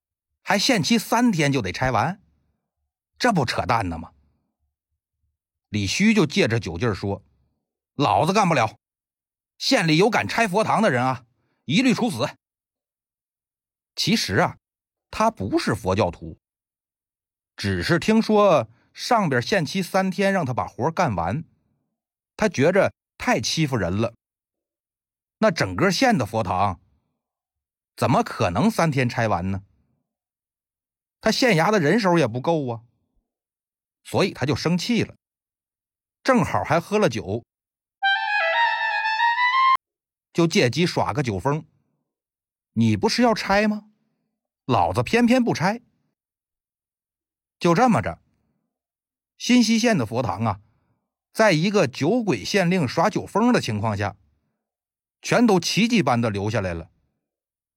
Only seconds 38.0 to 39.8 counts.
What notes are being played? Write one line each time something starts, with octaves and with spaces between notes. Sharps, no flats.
G5
A5
G#5
E5
A#5
A5
A5
G#5
A5
A#5
B5
C6